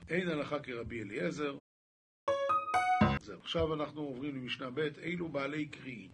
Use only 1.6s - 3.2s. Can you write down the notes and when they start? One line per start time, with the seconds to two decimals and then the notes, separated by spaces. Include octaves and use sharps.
2.28 C#5
2.49 D#6
2.74 F#5
3.01 C#2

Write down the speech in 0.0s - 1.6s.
אין הלכה כרבי אליעזר.